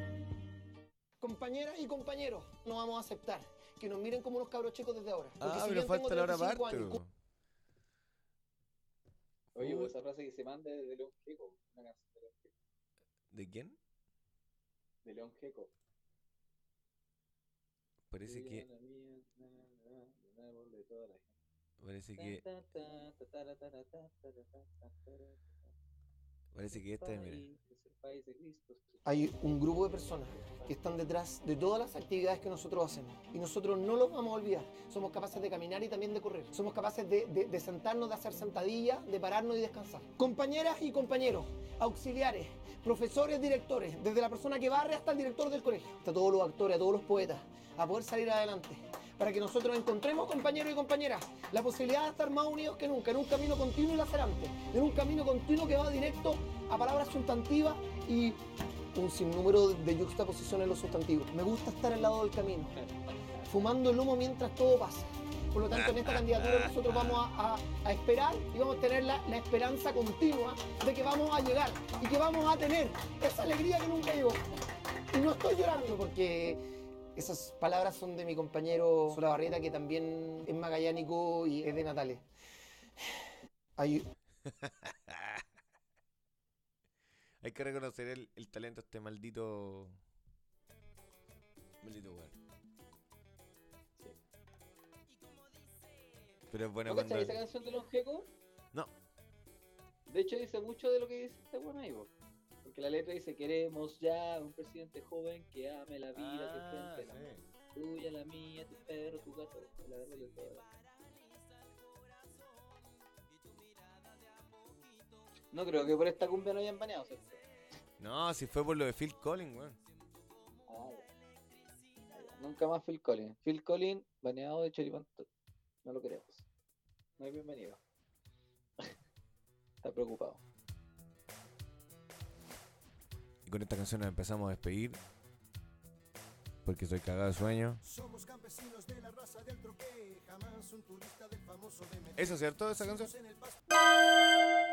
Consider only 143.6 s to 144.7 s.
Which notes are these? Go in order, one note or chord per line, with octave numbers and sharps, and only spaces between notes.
E4 D#5 F5 B5 G6